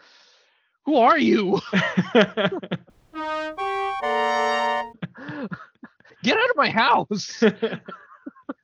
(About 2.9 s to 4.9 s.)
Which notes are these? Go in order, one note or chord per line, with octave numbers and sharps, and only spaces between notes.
D#4
G4 G5 C#6
A#3 A4 D5 F#5 A#5 C6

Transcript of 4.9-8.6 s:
Get out of my house.